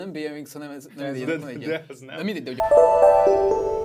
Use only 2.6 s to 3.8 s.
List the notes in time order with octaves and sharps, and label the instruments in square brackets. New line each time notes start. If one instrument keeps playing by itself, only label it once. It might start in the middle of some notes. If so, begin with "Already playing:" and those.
Already playing: [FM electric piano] E5 A5
D5
B4 E5
D5 G5
G4
A4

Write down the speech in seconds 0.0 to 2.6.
nem BMX, hanem ez nem De, egy, de, van egy de, ilyen- az nem. de mindegy, de hogy